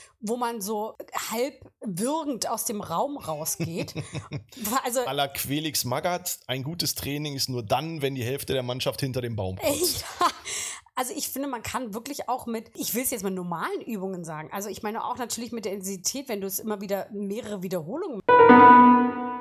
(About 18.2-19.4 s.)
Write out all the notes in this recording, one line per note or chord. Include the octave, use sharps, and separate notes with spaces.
B4
A#4
B3
B3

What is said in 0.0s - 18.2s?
wo man so halb würgend aus dem Raum rausgeht. also aller Quelix Magath, ein gutes Training ist nur dann, wenn die Hälfte der Mannschaft hinter dem Baum. Ja, also ich finde, man kann wirklich auch mit, ich will es jetzt mal normalen Übungen sagen. Also ich meine auch natürlich mit der Intensität, wenn du es immer wieder mehrere Wiederholungen